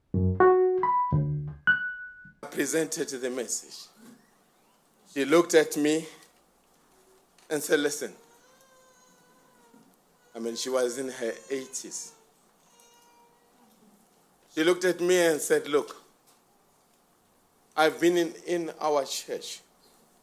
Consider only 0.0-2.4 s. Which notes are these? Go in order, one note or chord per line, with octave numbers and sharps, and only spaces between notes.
F#2
F#4
B5
D2
F#6